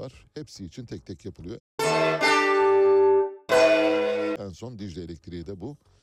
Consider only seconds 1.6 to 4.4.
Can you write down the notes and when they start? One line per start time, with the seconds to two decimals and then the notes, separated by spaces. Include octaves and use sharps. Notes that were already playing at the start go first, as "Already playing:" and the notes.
1.79 D#2 A4
2.21 D4 G4 A4
3.49 G#2 B4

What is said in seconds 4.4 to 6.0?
En son Dicle Elektriği de bu